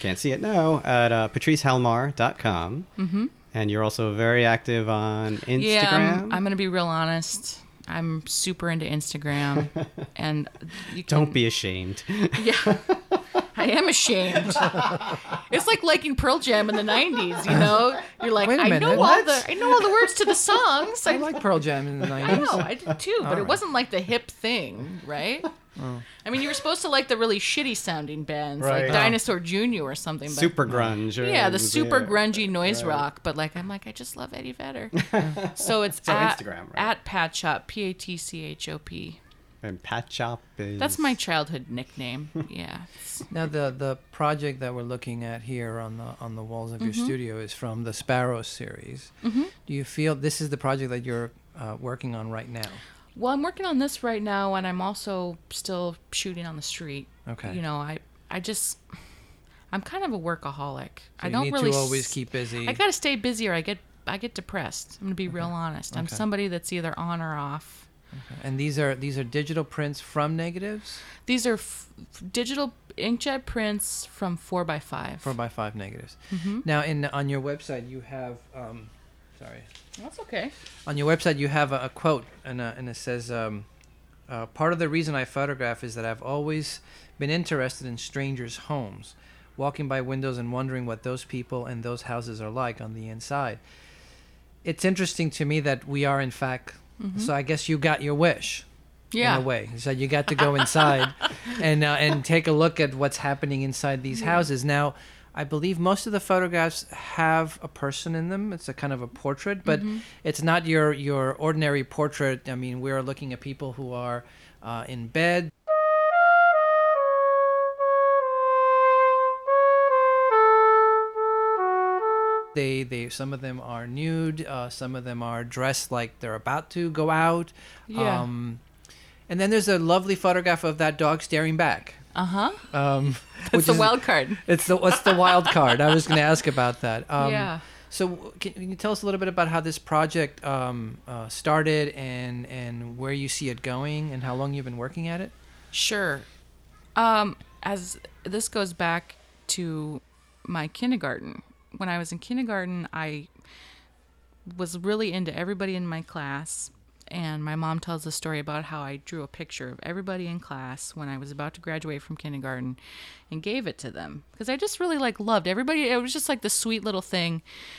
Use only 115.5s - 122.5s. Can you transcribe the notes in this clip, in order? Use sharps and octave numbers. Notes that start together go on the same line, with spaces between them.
D#5
F5
D#5
C#5
C#5
C5
C#5
C5
A4
A4
F#4
A4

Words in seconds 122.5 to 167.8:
They they some of them are nude. Uh, some of them are dressed like they're about to go out. Yeah. Um, and then there's a lovely photograph of that dog staring back. Uh huh. Um, That's the is- wild card. It's the what's the wild card? I was going to ask about that. Um, yeah. So can, can you tell us a little bit about how this project um, uh, started and and where you see it going and how long you've been working at it? Sure. Um, as this goes back to my kindergarten. When I was in kindergarten, I was really into everybody in my class. And my mom tells a story about how I drew a picture of everybody in class when I was about to graduate from kindergarten and gave it to them because I just really like loved everybody. It was just like the sweet little thing.